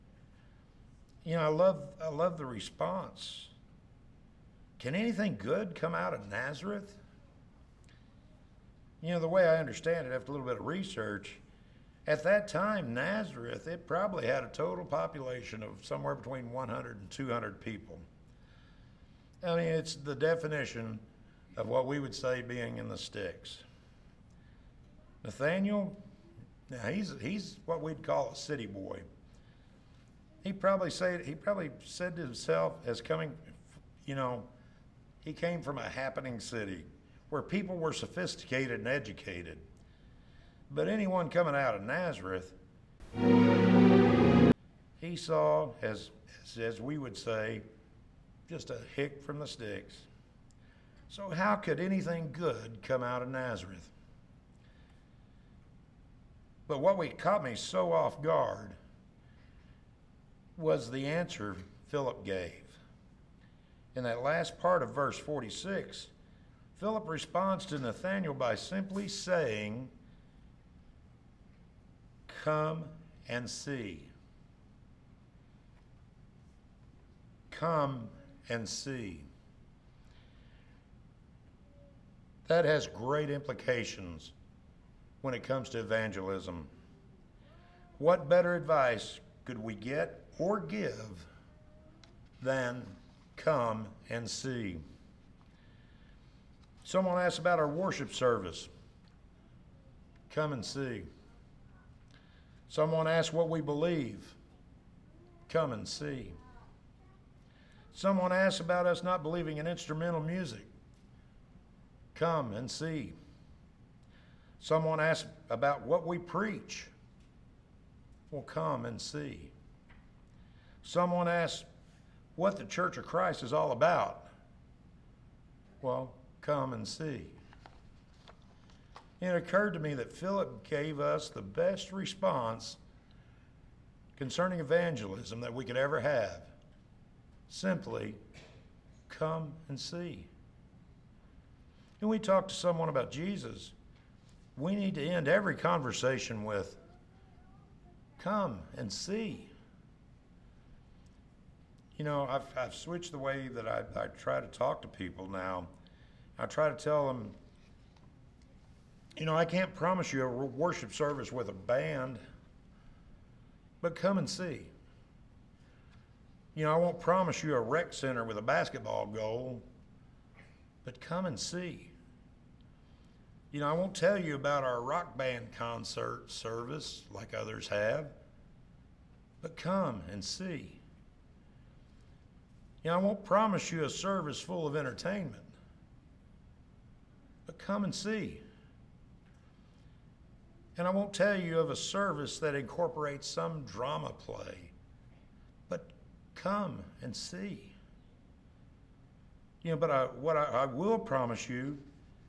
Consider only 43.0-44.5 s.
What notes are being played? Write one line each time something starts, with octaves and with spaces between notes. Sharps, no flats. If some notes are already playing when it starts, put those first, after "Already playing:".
A2 F#3 B3 A#4
G4
E2 C#3 F3 A#3 G#4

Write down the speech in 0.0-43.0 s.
You know, I love I love the response. Can anything good come out of Nazareth? You know, the way I understand it after a little bit of research, at that time, Nazareth, it probably had a total population of somewhere between 100 and 200 people. I mean, it's the definition of what we would say being in the sticks. Nathanael, now he's, he's what we'd call a city boy. He probably said he probably said to himself as coming, you know, he came from a happening city where people were sophisticated and educated. But anyone coming out of Nazareth,